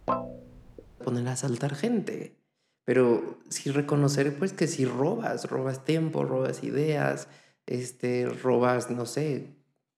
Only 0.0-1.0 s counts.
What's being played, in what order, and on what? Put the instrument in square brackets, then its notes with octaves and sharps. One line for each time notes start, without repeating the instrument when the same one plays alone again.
[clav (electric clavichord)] B1 C5 D#5 E5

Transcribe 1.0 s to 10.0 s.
poner a asaltar gente, pero sí reconocer, pues, que si robas, robas tiempo, robas ideas, este, robas, no sé,